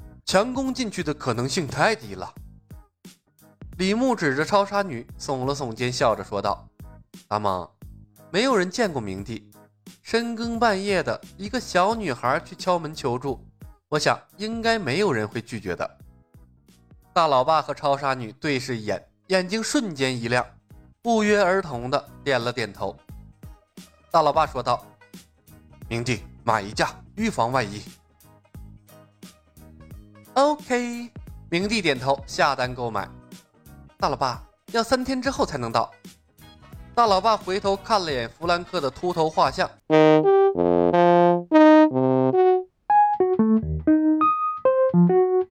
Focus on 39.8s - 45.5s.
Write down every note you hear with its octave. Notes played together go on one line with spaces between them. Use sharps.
D#3
G4
F2
F3
D#4
C3
F#4
G#5
F#4
A3
D#2
D#4
D#6
C5
F3
F#4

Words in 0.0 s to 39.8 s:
强攻进去的可能性太低了。李牧指着超杀女，耸了耸肩，笑着说道：“达蒙，没有人见过明帝。”深更半夜的一个小女孩去敲门求助，我想应该没有人会拒绝的。大老爸和超杀女对视一眼，眼睛瞬间一亮，不约而同的点了点头。大老爸说道：“明帝，买一架，预防万一。”OK，明帝点头下单购买。大老爸要三天之后才能到。大老爸回头看了眼弗兰克的秃头画像。